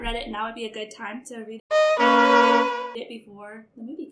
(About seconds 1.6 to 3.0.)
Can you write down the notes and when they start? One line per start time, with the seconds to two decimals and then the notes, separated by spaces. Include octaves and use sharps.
1.72 D#5
1.99 A#3 C#4 B4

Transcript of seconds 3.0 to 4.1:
it before the movie